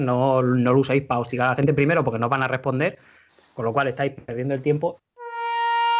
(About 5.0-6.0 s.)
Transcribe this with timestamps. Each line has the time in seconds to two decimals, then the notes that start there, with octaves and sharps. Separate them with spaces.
5.19 A#4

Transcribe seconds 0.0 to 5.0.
No, no lo uséis para hostigar a la gente, primero, porque no van a responder. Con lo cual estáis perdiendo el tiempo.